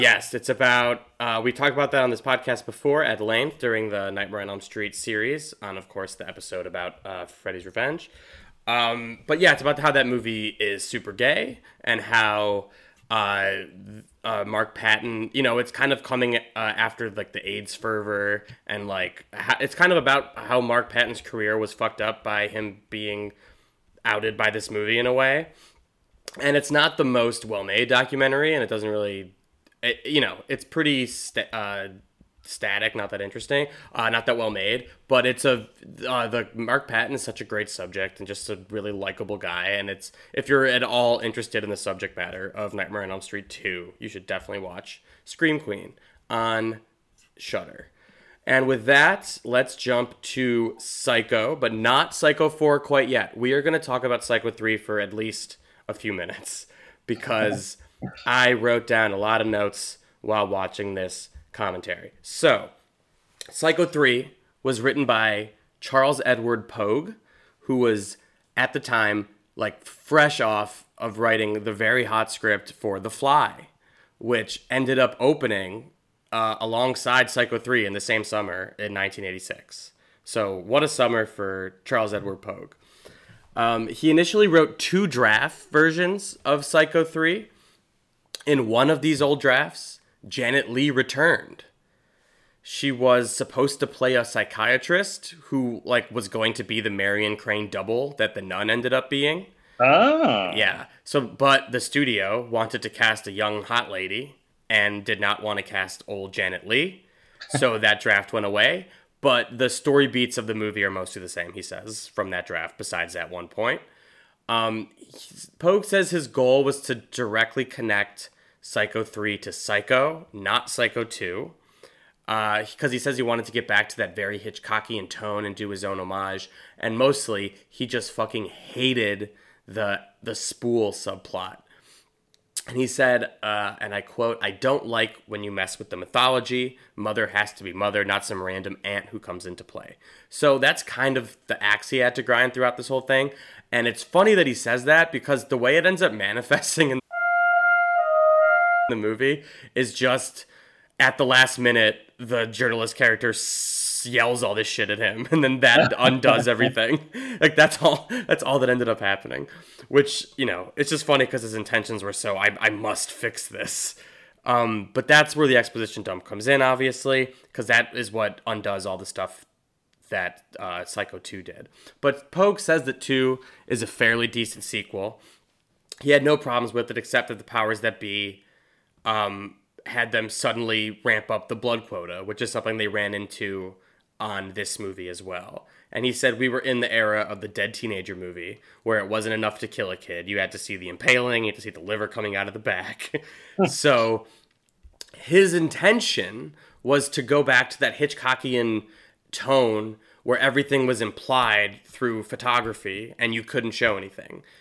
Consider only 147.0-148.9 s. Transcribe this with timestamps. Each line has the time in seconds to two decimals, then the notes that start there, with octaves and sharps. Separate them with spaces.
147.13 F5
147.54 F5
147.97 D#5
148.40 F5